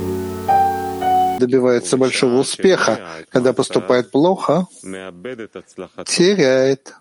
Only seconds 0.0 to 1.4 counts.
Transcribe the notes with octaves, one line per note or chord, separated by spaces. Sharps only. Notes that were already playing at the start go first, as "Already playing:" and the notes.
Already playing: F#2 F#3 A3
G5
F#5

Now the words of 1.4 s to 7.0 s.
добивается большого успеха. Когда поступает плохо, теряет